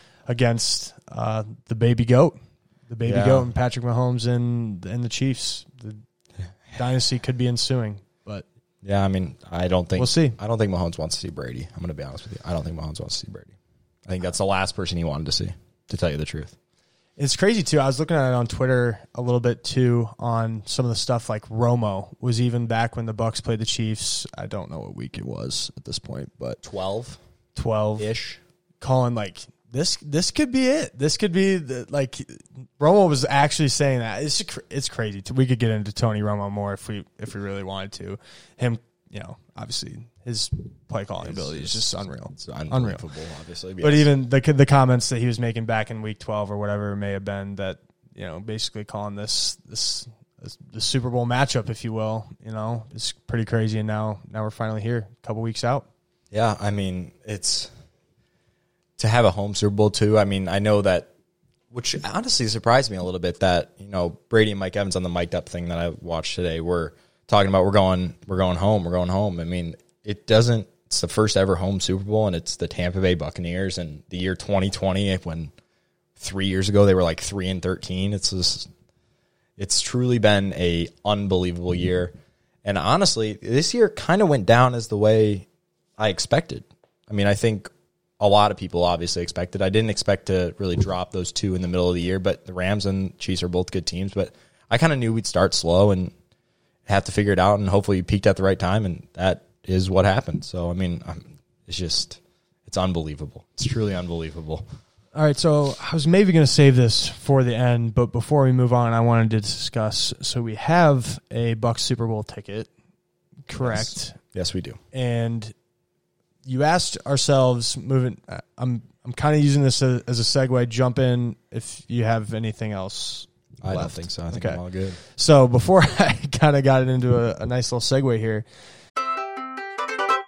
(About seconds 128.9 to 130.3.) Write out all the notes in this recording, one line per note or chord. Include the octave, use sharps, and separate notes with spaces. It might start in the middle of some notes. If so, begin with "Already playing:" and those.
C4 C5 E5
G4
C4
G4
C4 B4 D5
A4 C5
G4 B4 D5
C5 E5